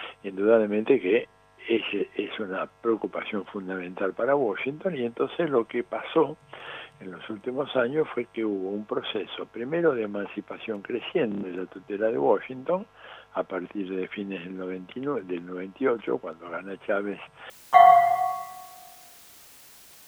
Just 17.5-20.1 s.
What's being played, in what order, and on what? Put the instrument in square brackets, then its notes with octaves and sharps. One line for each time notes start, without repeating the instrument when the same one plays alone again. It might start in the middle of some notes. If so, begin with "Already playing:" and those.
[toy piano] F5 F#5 C#6 D6